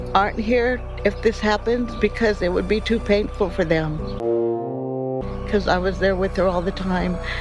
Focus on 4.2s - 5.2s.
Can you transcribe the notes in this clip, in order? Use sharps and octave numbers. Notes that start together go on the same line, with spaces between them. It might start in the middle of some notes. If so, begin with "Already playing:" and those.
Already playing: A#2
C3